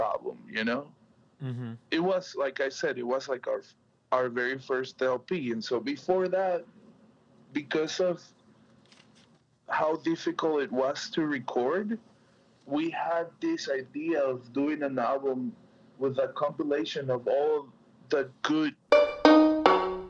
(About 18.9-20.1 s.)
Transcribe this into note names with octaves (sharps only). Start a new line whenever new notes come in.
D5
D#4
F#3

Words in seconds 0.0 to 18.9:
album you know? Mhm it was like I said, it was like our our very first LP, and so before that, because of how difficult it was to record, we had this idea of doing an album with a compilation of all the good